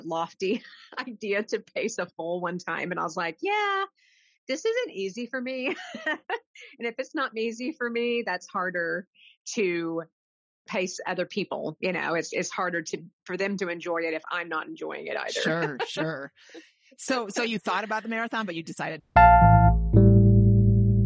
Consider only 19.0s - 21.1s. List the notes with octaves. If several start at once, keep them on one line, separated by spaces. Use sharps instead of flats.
A#1 F5 A5
A2 E3
A1
A2 G3